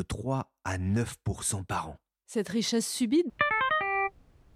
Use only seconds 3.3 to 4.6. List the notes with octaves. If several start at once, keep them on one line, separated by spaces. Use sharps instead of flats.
D5
A4
C5
D#5
G4